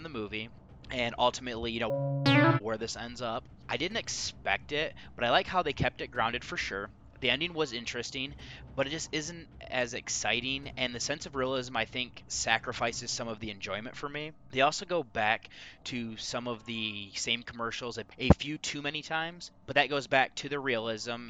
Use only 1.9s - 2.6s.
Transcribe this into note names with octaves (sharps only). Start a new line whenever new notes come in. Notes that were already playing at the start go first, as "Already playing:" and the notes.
Already playing: C#3
B2 C#4
D4
E4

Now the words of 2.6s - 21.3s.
where this ends up. I didn't expect it, but I like how they kept it grounded for sure. The ending was interesting, but it just isn't as exciting, and the sense of realism, I think, sacrifices some of the enjoyment for me. They also go back to some of the same commercials a, few too many times, but that goes back to the realism